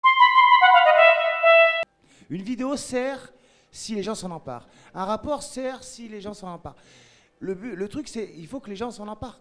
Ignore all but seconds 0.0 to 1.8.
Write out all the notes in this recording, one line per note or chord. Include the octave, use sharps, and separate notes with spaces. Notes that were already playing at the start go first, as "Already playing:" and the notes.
C6
B5
C6
B5
F#5
F5
D#5
E5
E5